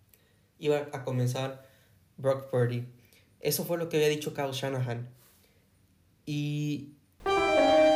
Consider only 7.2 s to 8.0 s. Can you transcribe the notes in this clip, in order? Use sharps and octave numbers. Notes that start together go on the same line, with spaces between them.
G4 G5
E4
D#4
C#4
D#4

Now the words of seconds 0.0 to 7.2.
iba a comenzar Brock Purdy. Eso fue lo que había dicho Kyle Shanahan. Y